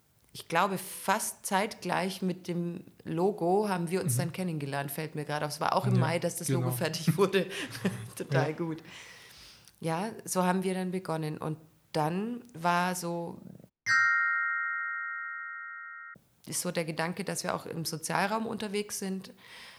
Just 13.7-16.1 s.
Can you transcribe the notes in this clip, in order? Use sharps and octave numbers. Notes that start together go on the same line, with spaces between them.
E6 F6 G6 G#6 A#6 C7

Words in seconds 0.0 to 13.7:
ich glaube, fast zeitgleich mit dem Logo haben wir uns mhm. dann kennengelernt, fällt mir gerade auf. Es war auch im ja, Mai, dass das genau. Logo fertig wurde. Total ja. gut. Ja, so haben wir dann begonnen. Und dann war so